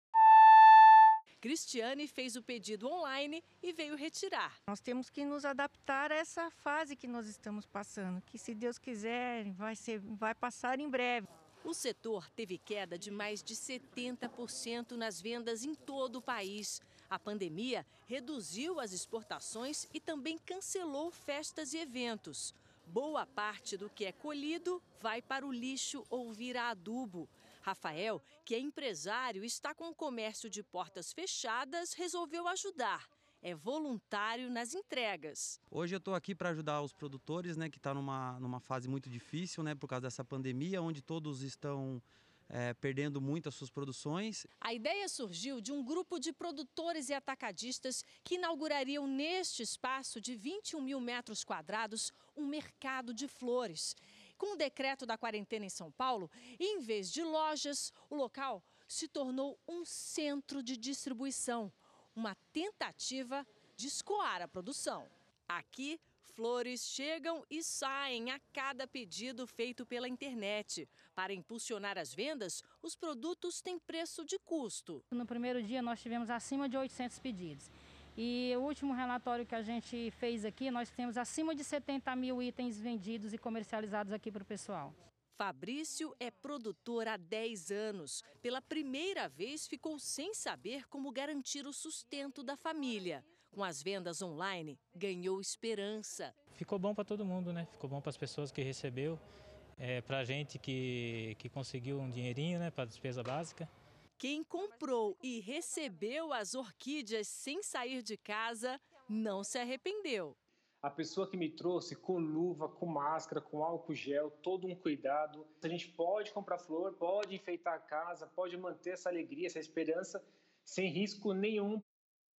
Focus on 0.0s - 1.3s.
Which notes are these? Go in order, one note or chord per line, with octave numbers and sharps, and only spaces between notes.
A5